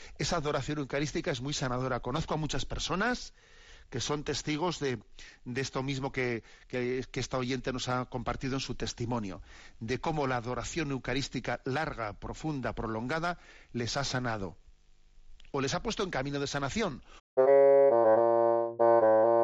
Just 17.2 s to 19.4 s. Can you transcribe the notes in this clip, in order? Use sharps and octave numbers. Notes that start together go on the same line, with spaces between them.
C3
C#3
A#2
A2
A#2
A#2
A2
A#2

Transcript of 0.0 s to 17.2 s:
esa adoración eucarística es muy sanadora. Conozco a muchas personas que son testigos de, esto mismo que, esta oyente nos ha compartido en su testimonio, de cómo la adoración eucarística larga, profunda, prolongada, les ha sanado. O les ha puesto en camino de sanación,